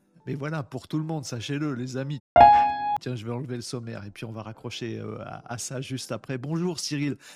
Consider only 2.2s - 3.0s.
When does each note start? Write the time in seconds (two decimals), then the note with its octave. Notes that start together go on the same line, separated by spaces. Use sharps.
2.36 F5
2.41 G#5